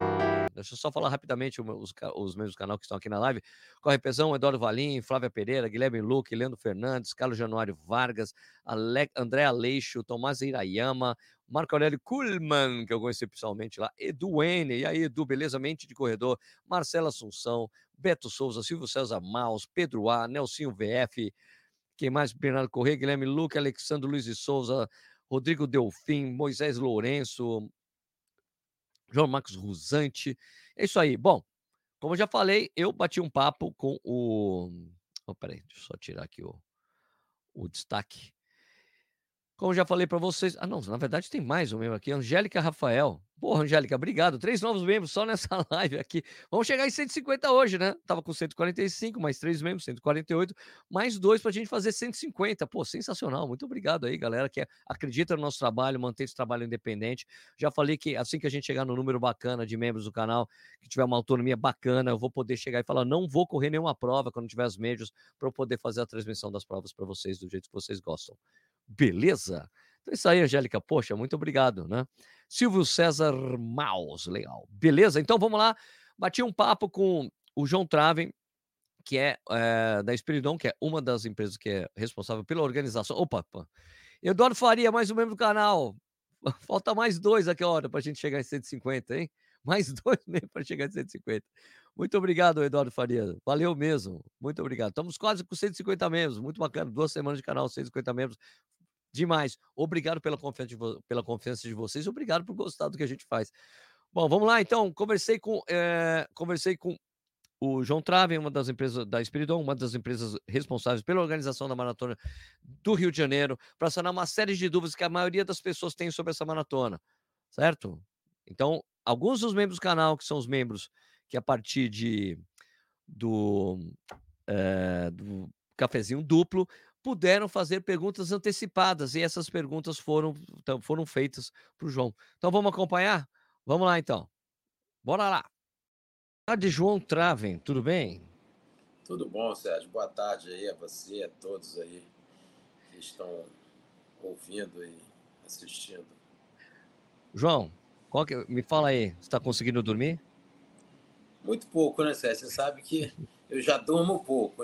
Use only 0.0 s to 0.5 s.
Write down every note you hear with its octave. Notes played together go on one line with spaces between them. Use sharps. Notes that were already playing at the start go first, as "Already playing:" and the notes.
Already playing: G2 E3 F#4 A#4
E4 G4